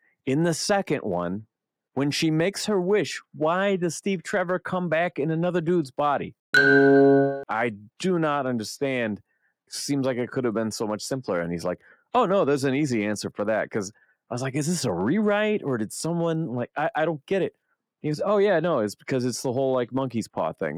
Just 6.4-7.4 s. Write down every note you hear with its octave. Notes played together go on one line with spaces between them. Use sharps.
C#3 F#6 G6